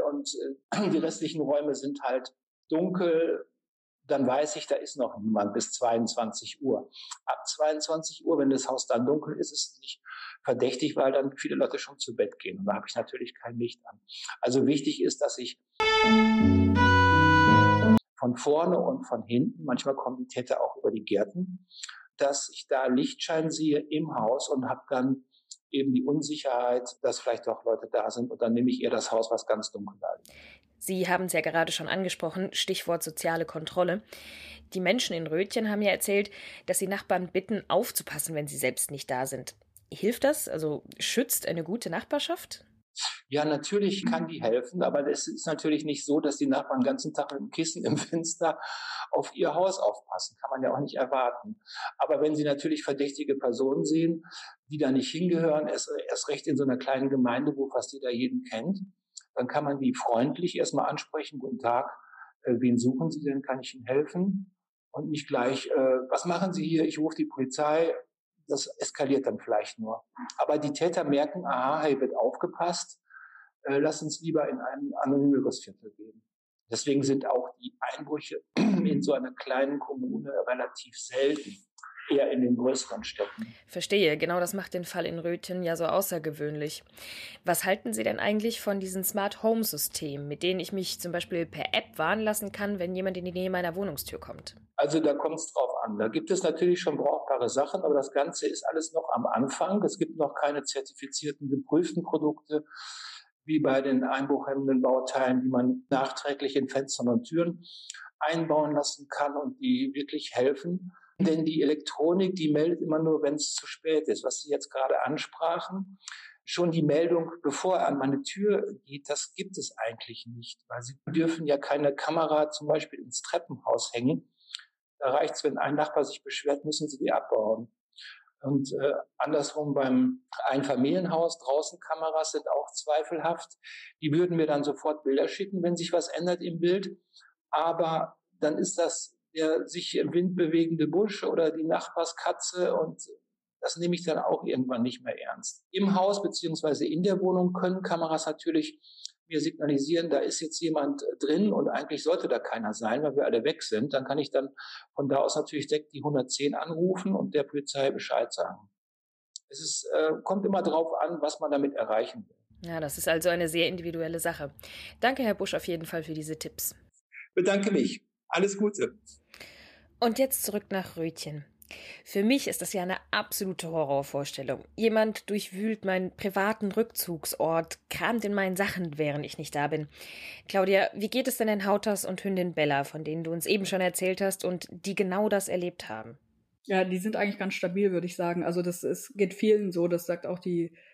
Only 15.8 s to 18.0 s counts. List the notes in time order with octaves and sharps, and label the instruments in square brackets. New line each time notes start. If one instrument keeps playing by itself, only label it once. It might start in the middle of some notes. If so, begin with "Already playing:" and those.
Already playing: [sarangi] A4
[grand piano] A3
F#2
[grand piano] F#2 [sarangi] B4
[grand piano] D#3
G#2
A3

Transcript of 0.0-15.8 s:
und äh, die restlichen Räume sind halt dunkel, dann weiß ich, da ist noch niemand bis 22 Uhr. Ab 22 Uhr, wenn das Haus dann dunkel ist, ist es nicht verdächtig, weil dann viele Leute schon zu Bett gehen. Und da habe ich natürlich kein Licht an. Also wichtig ist, dass ich